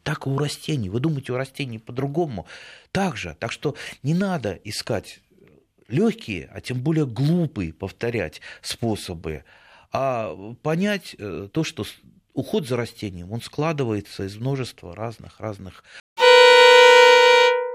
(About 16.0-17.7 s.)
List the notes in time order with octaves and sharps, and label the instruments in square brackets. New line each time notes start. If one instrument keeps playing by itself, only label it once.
[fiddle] A#4 B4